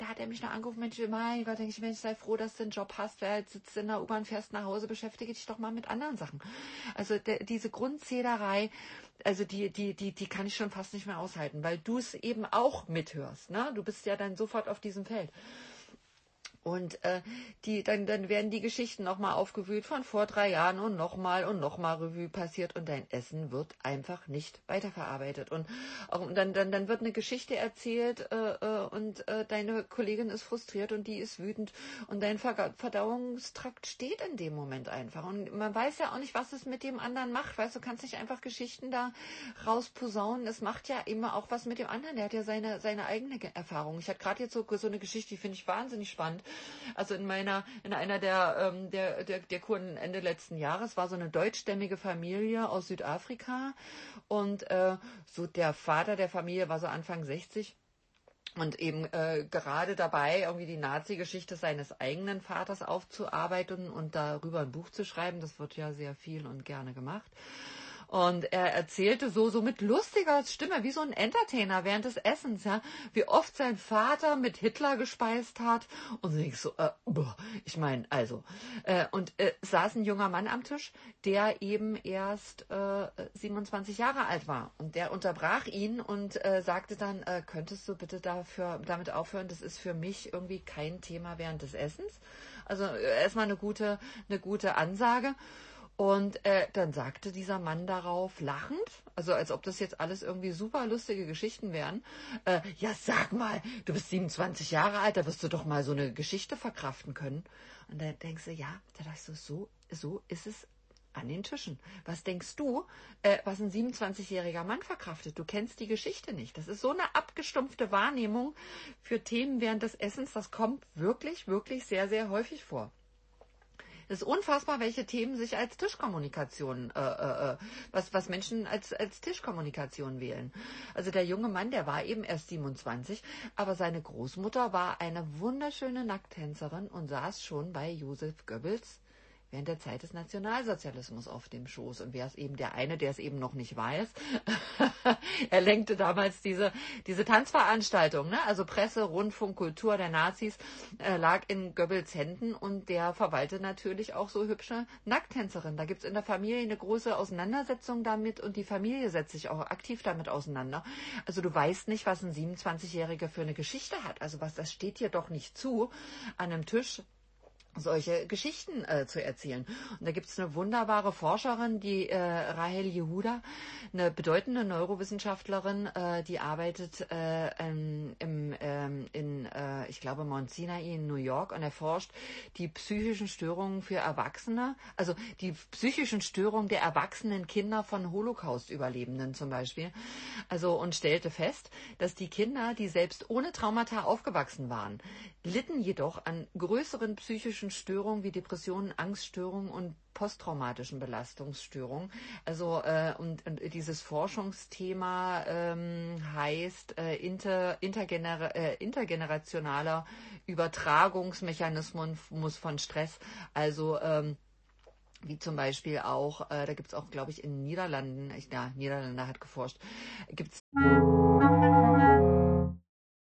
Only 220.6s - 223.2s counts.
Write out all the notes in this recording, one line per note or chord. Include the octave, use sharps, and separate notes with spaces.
F2 C#3 E3 C#4
G2 E3 C#4
C#4
D4
C#4
A#3
C#4
E2 C#3 F3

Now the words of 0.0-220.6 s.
da hat er mich noch angerufen, Mensch, mein Gott, denke ich, Mensch, sei froh, dass du einen Job hast, wer jetzt sitzt in der U-Bahn, fährst nach Hause, beschäftige dich doch mal mit anderen Sachen. Also der, diese Grundzederei, also die, die, die, die kann ich schon fast nicht mehr aushalten, weil du es eben auch mithörst, ne? Du bist ja dann sofort auf diesem Feld. Und äh, die, dann, dann werden die Geschichten nochmal aufgewühlt von vor drei Jahren und nochmal und nochmal Revue passiert und dein Essen wird einfach nicht weiterverarbeitet. Und auch, dann, dann, dann wird eine Geschichte erzählt äh, äh, und äh, deine Kollegin ist frustriert und die ist wütend und dein Verdauungstrakt steht in dem Moment einfach. Und man weiß ja auch nicht, was es mit dem anderen macht. Weißt du, kannst nicht einfach Geschichten da rausposaunen. Es macht ja immer auch was mit dem anderen. Der hat ja seine, seine eigene Erfahrung. Ich hatte gerade jetzt so, so eine Geschichte, die finde ich wahnsinnig spannend. Also in meiner, in einer der, ähm, der, der, der Kuren Ende letzten Jahres war so eine deutschstämmige Familie aus Südafrika und äh, so der Vater der Familie war so Anfang 60 und eben äh, gerade dabei, irgendwie die Nazi-Geschichte seines eigenen Vaters aufzuarbeiten und darüber ein Buch zu schreiben. Das wird ja sehr viel und gerne gemacht. Und er erzählte so, so mit lustiger Stimme, wie so ein Entertainer während des Essens, ja, wie oft sein Vater mit Hitler gespeist hat. Und ich so, äh, boah, ich meine, also, äh, und äh, saß ein junger Mann am Tisch, der eben erst äh, 27 Jahre alt war. Und der unterbrach ihn und äh, sagte dann, äh, könntest du bitte dafür, damit aufhören? Das ist für mich irgendwie kein Thema während des Essens. Also äh, erstmal eine gute, eine gute Ansage. Und äh, dann sagte dieser Mann darauf lachend, also als ob das jetzt alles irgendwie super lustige Geschichten wären, äh, ja sag mal, du bist 27 Jahre alt, da wirst du doch mal so eine Geschichte verkraften können. Und dann denkst du, ja, da dachte ich so, so, so ist es an den Tischen. Was denkst du, äh, was ein 27-jähriger Mann verkraftet? Du kennst die Geschichte nicht. Das ist so eine abgestumpfte Wahrnehmung für Themen während des Essens. Das kommt wirklich, wirklich sehr, sehr häufig vor. Es ist unfassbar, welche Themen sich als Tischkommunikation, äh, äh, äh, was, was Menschen als, als Tischkommunikation wählen. Also der junge Mann, der war eben erst 27, aber seine Großmutter war eine wunderschöne Nackttänzerin und saß schon bei Josef Goebbels während der Zeit des Nationalsozialismus auf dem Schoß. Und wer ist eben der eine, der es eben noch nicht weiß? er lenkte damals diese, diese Tanzveranstaltung, ne? also Presse, Rundfunk, Kultur der Nazis, äh, lag in Goebbels Händen und der verwaltet natürlich auch so hübsche Nacktänzerinnen. Da gibt's in der Familie eine große Auseinandersetzung damit und die Familie setzt sich auch aktiv damit auseinander. Also du weißt nicht, was ein 27-Jähriger für eine Geschichte hat. Also was, das steht dir doch nicht zu, an einem Tisch solche Geschichten äh, zu erzählen. Und da gibt es eine wunderbare Forscherin, die äh, Rahel Yehuda, eine bedeutende Neurowissenschaftlerin, äh, die arbeitet äh, im, im, ähm, in, äh, ich glaube, Mount Sinai in New York und erforscht die psychischen Störungen für Erwachsene, also die psychischen Störungen der erwachsenen Kinder von Holocaust-Überlebenden zum Beispiel. Also und stellte fest, dass die Kinder, die selbst ohne Traumata aufgewachsen waren, litten jedoch an größeren psychischen psychischen Störungen wie Depressionen, Angststörungen und posttraumatischen Belastungsstörungen. Also äh, und, und dieses Forschungsthema ähm, heißt äh, inter, intergener, äh, intergenerationaler Übertragungsmechanismus von Stress. Also ähm, wie zum Beispiel auch, äh, da gibt's auch, glaube ich, in Niederlanden, ich, ja, Niederlande hat geforscht, gibt's